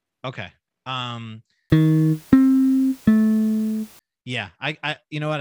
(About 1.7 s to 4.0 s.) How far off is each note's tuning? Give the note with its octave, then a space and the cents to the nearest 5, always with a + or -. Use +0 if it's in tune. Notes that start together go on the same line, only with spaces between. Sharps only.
D#3 +20
C4 +20
A3 -20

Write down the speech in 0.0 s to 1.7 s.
Okay. Um